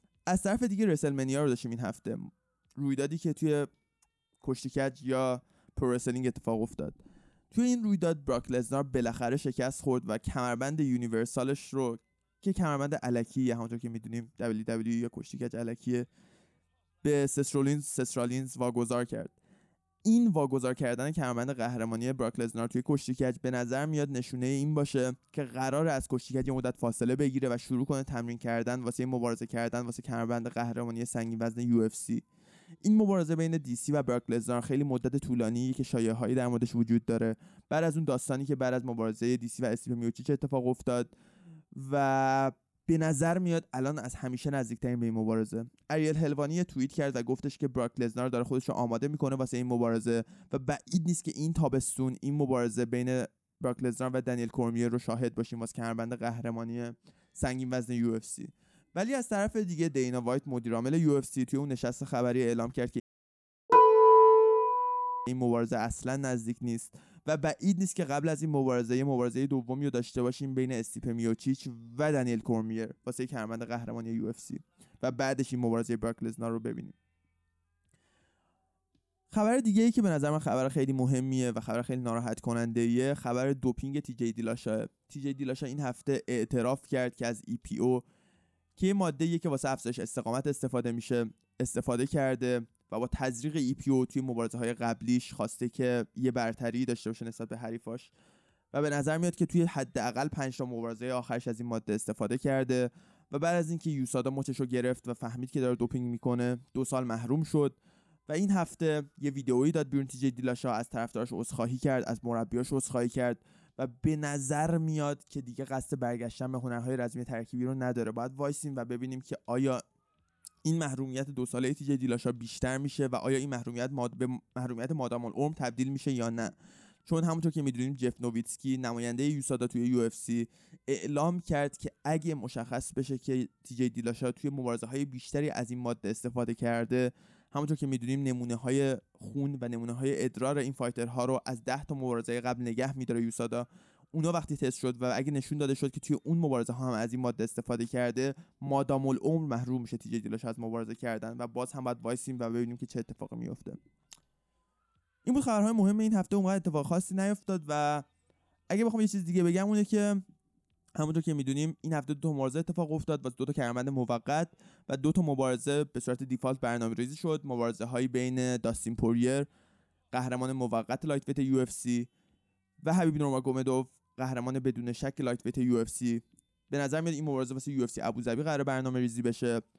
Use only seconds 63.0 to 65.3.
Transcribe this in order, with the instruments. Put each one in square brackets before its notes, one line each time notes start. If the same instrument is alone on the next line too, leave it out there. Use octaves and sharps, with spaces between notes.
[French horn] A4 [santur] B4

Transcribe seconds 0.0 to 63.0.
از طرف دیگه WrestleMania رو داشتیم این هفته. رویدادی که توی کشتی کج یا pro اتفاق افتاد. توی این رویداد براک لزنار بالاخره شکست خورد و کمربند universal ش رو که کمربند الکی همونطور که می‌دونیم WWE یا کشتی کج الکیه به ست رولینز ست رولینز واگذار کرد. این واگذار کردن کمربند قهرمانی براک لزنار توی کشتی به نظر میاد نشونه این باشه که قرار از کشتی یه مدت فاصله بگیره و شروع کنه تمرین کردن واسه مبارزه کردن واسه کمربند قهرمانی سنگین وزن U این مبارزه بین دیسی و براک لزنار خیلی مدت طولانی که شایعه هایی در موردش وجود داره. بعد از اون داستانی که بعد از مبارزه دیسی و استیو میوچیچ اتفاق افتاد و به نظر میاد الان از همیشه نزدیکترین به این مبارزه. اریل هلوانی توییت کرد و گفتش که براک لزنار داره خودش رو آماده می‌کنه واسه این مبارزه و بعید نیست که این تابستون این مبارزه بین براک لزنار و دنیل کورمیر رو شاهد باشیم واسه کمربند قهرمانی سنگین وزن یو ولی از طرف دیگه دینا وایت مدیرعامل UFC توی اون نشست خبری اعلام کرد که